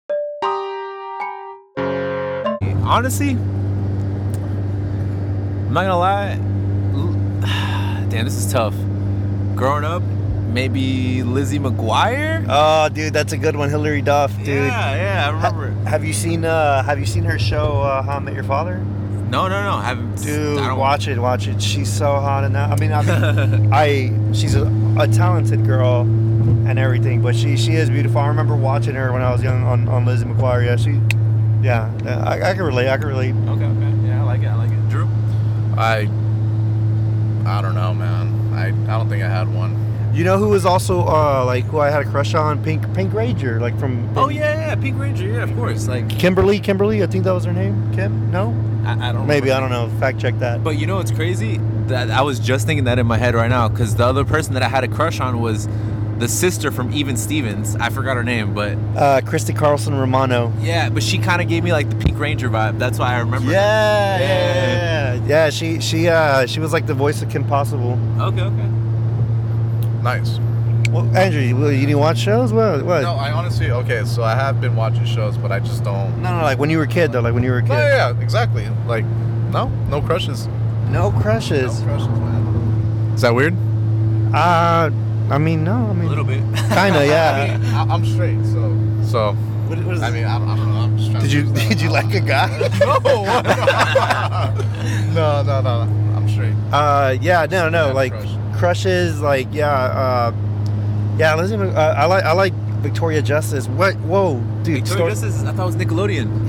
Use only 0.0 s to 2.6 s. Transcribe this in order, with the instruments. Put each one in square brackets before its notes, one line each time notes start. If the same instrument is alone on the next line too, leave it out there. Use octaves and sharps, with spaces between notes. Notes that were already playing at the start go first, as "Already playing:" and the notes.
[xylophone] D5
[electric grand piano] G4 A#5 [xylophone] G#5 C6 D#6
[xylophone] G#5 B5 C#7
[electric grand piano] F#2 C#3 [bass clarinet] C5
[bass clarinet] A3 [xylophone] D5 D#5 C6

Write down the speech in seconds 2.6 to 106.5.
Honestly, I'm not gonna lie. Damn, this is tough. Growing up, maybe Lizzie McGuire. Oh, dude, that's a good one, Hilary Duff, dude. Yeah, yeah, I Ha- remember. have you seen uh Have you seen her show uh, How I Met Your Father? no, no, no. I haven't. Dude, I don't watch it, watch it. She's so hot in that. I mean, I, mean, I she's a, a talented girl and everything, but she she is beautiful. I remember watching her when I was young on, on Lizzie McGuire. Yeah, she, yeah, yeah, I, I can relate. I can relate. Okay, okay. Yeah, I like it. I like it. Drew. I I don't know, man. I I don't think I had one. You know who was also uh like who I had a crush on? Pink Pink Ranger, like from, from Oh yeah, yeah, Pink Ranger. Yeah, of course. Like Kimberly. Kimberly, I think that was her name. Kim? No, I, I don't. maybe I don't know. Fact check that. But you know what's crazy? That I was just thinking that in my head right now because the other person that I had a crush on was the sister from Even Stevens. I forgot her name, but Uh, Christy Carlson Romano. yeah, but she kind of gave me like the Pink Ranger vibe. That's why I remember. Yeah, yeah, Yeah. yeah, yeah. Yeah, she she uh she was like the voice of Kim Possible. Okay, okay. Nice. Well, Andrew, you, you didn't watch shows? What? What? No, I honestly okay. So I have been watching shows, but I just don't. no, no, like when you were a kid though, like when you were a kid. No, yeah, yeah, exactly. Like, no, no crushes. No crushes. No crushes. crushes, man. Is that weird? Uh, I mean, no, I mean, a little bit. kind of, yeah. I yeah. mean, I, I'm straight, so so. What, what is, I mean, I don't, I don't know. I'm just trying. did you figure did you like a guy? no, no, no, no. I'm straight. Uh, yeah, no, no, Have like crush. Crushes, like yeah, uh, yeah. Listen, uh, I like I like Victoria Justice. What? Whoa, dude. Victoria Justice, I thought it was Nickelodeon.